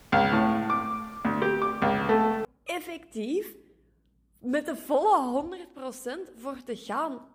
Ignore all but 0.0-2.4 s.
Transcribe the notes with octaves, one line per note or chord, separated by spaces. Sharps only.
C#2
A2
D6
D2
G4
D6
C#2
A3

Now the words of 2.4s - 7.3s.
effectief met de volle 100% voor te gaan.